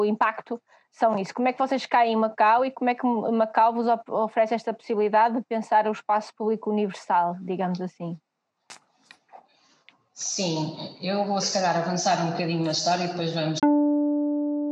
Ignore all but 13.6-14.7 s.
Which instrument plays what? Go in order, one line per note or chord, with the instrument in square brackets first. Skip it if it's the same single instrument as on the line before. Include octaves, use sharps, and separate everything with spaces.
[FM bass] D4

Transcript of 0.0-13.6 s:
impacto são isso. Como é que vocês caem em Macau e como é que Macau vos oferece esta possibilidade de pensar o espaço público universal, digamos assim? Sim, eu vou se calhar avançar um bocadinho na história e depois vamos